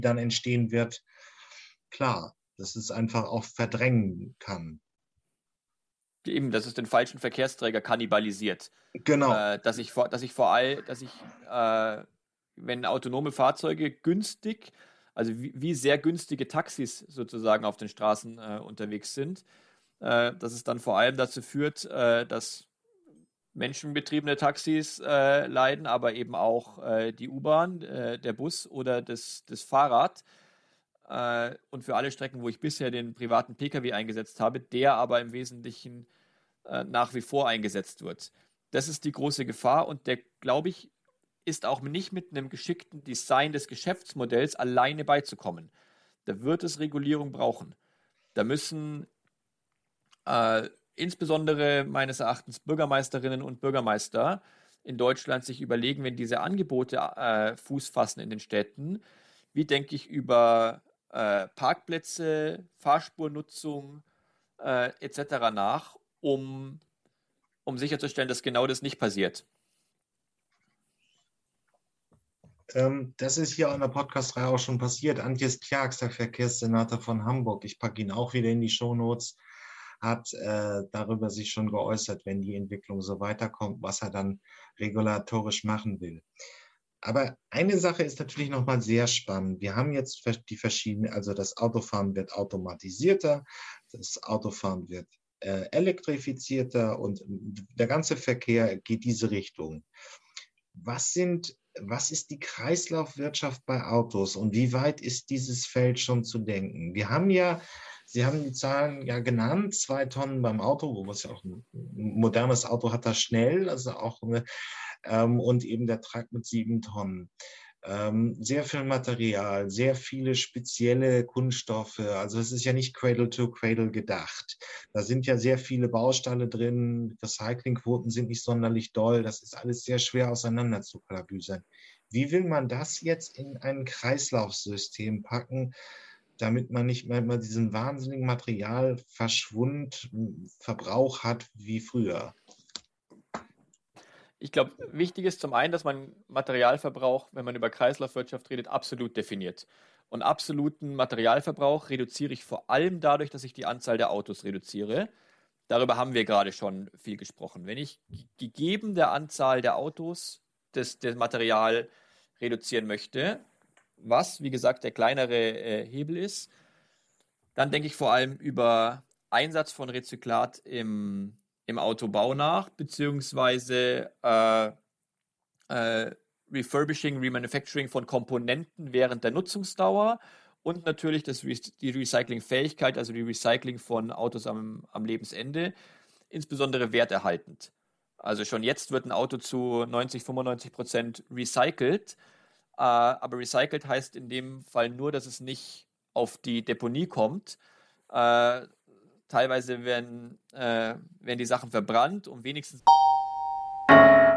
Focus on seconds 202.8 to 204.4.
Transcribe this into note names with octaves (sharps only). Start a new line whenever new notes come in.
G5 A#5
G#1 D2 C#4 E5 A#6